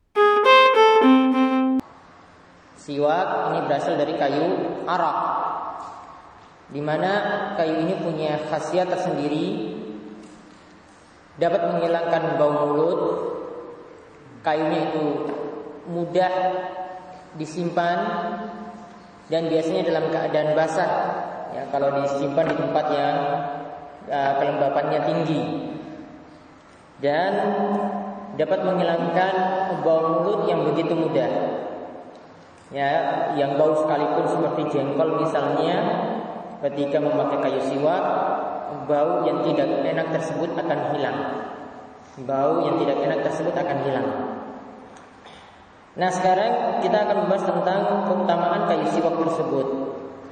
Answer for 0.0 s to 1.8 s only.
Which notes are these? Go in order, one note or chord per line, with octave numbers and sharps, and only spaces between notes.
G#4
C5
A4
C4
C4